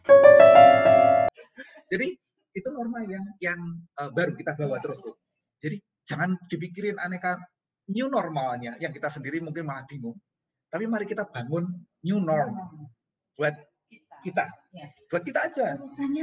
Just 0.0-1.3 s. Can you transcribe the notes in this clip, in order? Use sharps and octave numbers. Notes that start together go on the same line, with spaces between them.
C#5
D5
E5
F5
E5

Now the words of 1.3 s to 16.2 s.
Jadi itu norma yang yang uh, baru kita bawa terus tuh. Jadi jangan dipikirin aneka new normalnya yang kita sendiri mungkin malah bingung. Tapi mari kita bangun new norm buat kita, kita. Ya. buat kita aja. Urusannya